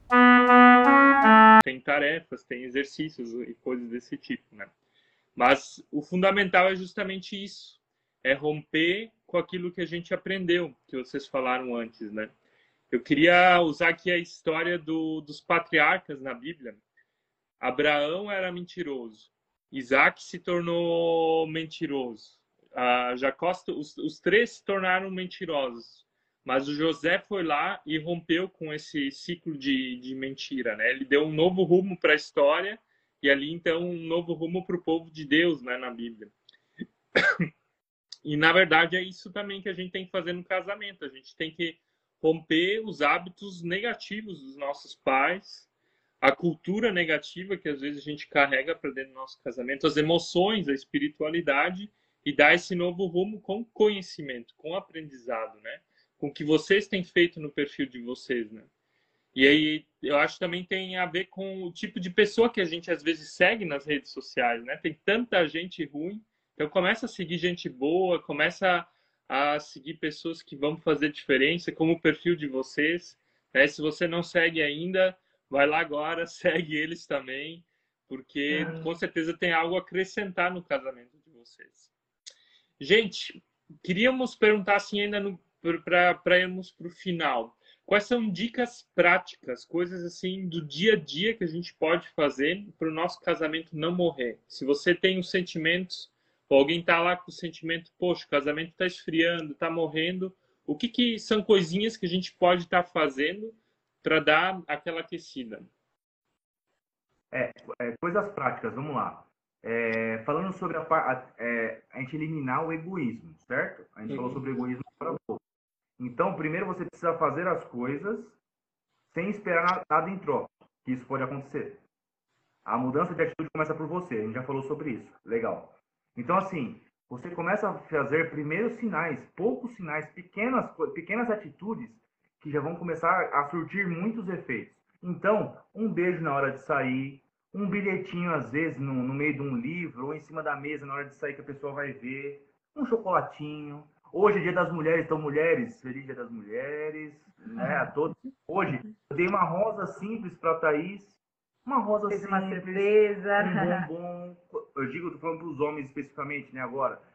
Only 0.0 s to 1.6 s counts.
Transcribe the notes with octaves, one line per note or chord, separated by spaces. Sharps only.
B3
B3
C#4
A3